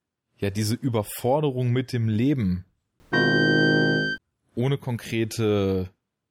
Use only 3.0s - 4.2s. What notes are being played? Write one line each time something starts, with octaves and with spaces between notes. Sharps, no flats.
G#1 B2 D#3 F4 G6 A#6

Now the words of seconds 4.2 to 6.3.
ohne konkrete